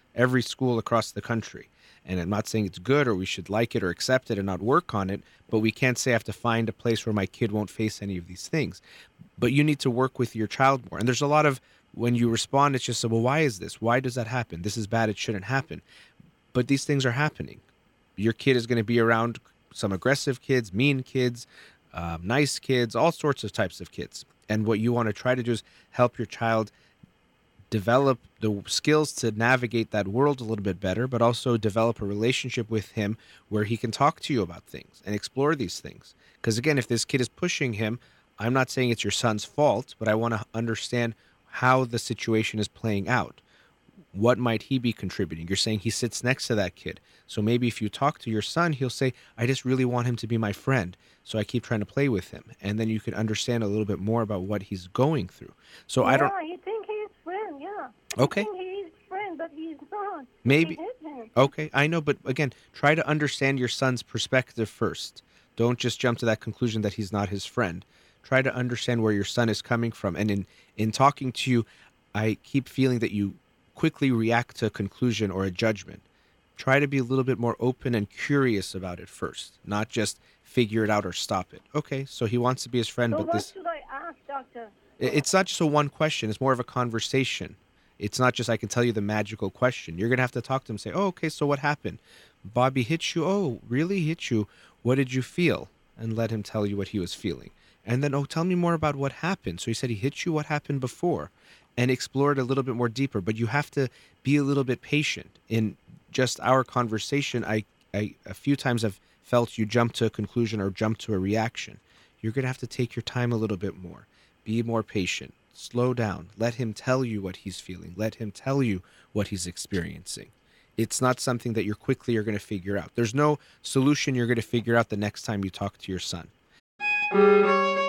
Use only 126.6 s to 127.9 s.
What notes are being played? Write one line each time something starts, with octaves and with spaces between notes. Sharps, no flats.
G#5
G3 G#4
C#5